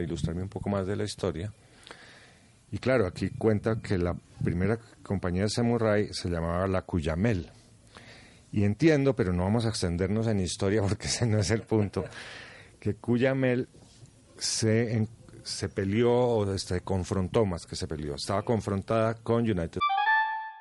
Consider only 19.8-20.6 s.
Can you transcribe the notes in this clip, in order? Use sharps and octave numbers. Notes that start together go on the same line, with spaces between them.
D6
G5
G#5
A5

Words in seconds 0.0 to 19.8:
ilustrarme un poco más de la historia. Y claro, aquí cuenta que la primera compañía de Samurai se llamaba la Cuyamel. Y entiendo, pero no vamos a extendernos en historia porque ese no es el punto, que Cuyamel se, se peleó o se confrontó más que se peleó. Estaba confrontada con United